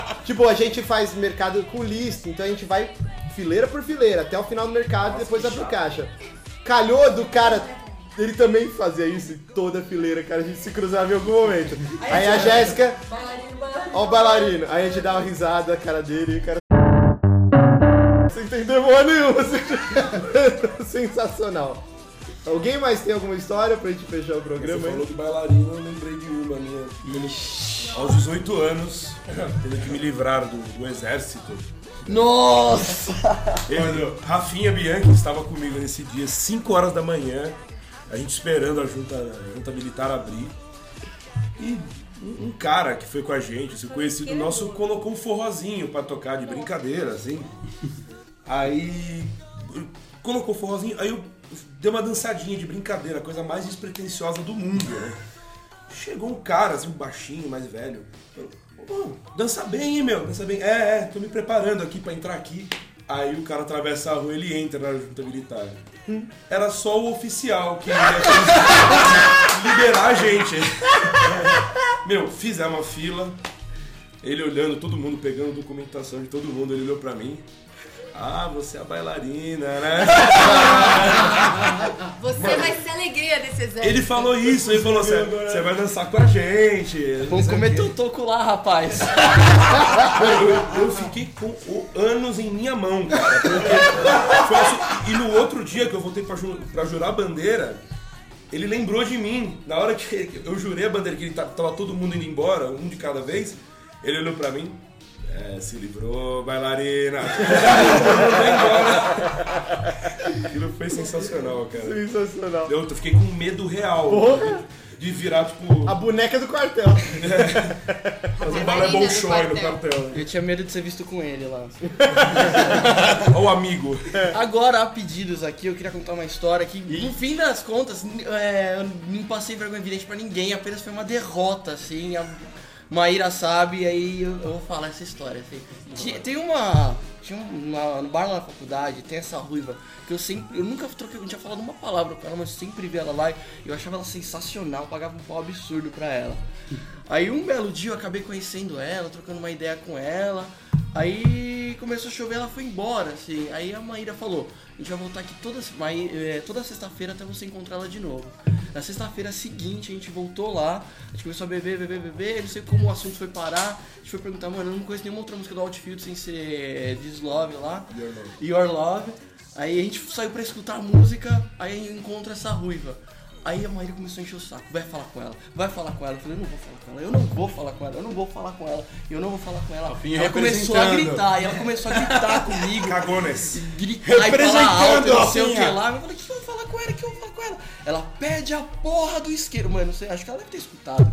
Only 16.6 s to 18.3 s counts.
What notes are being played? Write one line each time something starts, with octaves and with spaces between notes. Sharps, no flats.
F#1 C2 G#2 D3
G2
A#2 C#3 B3 C#4
C#2 G#2 D4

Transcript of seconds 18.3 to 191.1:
sem entender porra nenhuma. Sensacional. Alguém mais tem alguma história pra gente fechar o Você programa falou aí? de bailarina, eu lembrei de uma minha. Aos 18 anos, tendo que me livrar do, do exército. Nossa! Ele, Rafinha Bianchi estava comigo nesse dia, 5 horas da manhã, a gente esperando a junta, a junta militar abrir. E um, cara que foi com a gente, esse conhecido nosso, colocou um forrozinho pra tocar de brincadeira, assim. Aí colocou o forrozinho, aí eu dei uma dançadinha de brincadeira, a coisa mais despretensiosa do mundo, né? Chegou um cara, assim, um baixinho, mais velho. Falou, Pô, dança bem, hein, meu? Dança bem. É, é, tô me preparando aqui pra entrar aqui. Aí o cara atravessa a rua ele entra na junta militar. Era só o oficial que ia liberar a gente. Meu, fizemos uma fila. Ele olhando, todo mundo pegando documentação de todo mundo, ele olhou pra mim. Ah, você é a bailarina, né? Você vai ser a alegria desse exército. Ele falou isso, ele falou assim: você vai dançar com a gente. Vamos comer teu toco lá, rapaz. Eu, eu fiquei com o anos em minha mão, cara. assim, e no outro dia que eu voltei pra, pra jurar a bandeira, ele lembrou de mim. Na hora que eu jurei a bandeira, que ele tava todo mundo indo embora, um de cada vez, ele olhou pra mim. É, se livrou, bailarina. Aquilo foi sensacional, cara. Sensacional. Eu fiquei com medo real Porra. de virar, tipo, A boneca do quartel. fazer A balé bolshoi no quartel. quartel. Eu tinha medo de ser visto com ele lá. Ó o amigo. Agora, a pedidos aqui, eu queria contar uma história que, no fim das contas, é, eu não passei vergonha evidente pra ninguém, apenas foi uma derrota, assim. A Maíra sabe, aí eu, eu vou falar essa história. Assim. Tem uma. Tinha uma, no bar lá na faculdade, tem essa ruiva, que eu sempre. Eu nunca troquei, não tinha falado uma palavra com ela, mas eu sempre vi ela lá e eu achava ela sensacional, pagava um pau absurdo pra ela. Aí um belo dia eu acabei conhecendo ela, trocando uma ideia com ela. Aí começou a chover, ela foi embora, assim. Aí a Maíra falou: a gente vai voltar aqui toda, eh, toda sexta-feira até você encontrar ela de novo. Na sexta-feira seguinte a gente voltou lá, a gente começou a beber, beber, beber. Não sei como o assunto foi parar. A gente foi perguntar, mano, eu não conheço nenhuma outra música do Outfield sem ser This Love lá. Your Love. Aí a gente saiu pra escutar a música, aí encontra essa ruiva. Aí a Maíra começou a encher o saco, vai falar com ela, vai falar com ela. Eu falei, eu não vou falar com ela, eu não vou falar com ela, eu não vou falar com ela, eu não vou falar com ela. Aí ela começou a gritar, e ela começou a gritar comigo, Cagones. gritar e falar alto, não sei o que lá. Eu falei, que eu vou falar com ela, que eu vou falar com ela? Ela pede a porra do isqueiro, mano, não sei, acho que ela deve ter escutado,